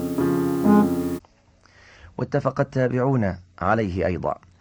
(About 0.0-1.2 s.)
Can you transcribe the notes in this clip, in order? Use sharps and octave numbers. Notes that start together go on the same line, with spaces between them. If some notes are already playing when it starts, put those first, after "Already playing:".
Already playing: F2 C#3 F3
C#3 F3
F2 G#3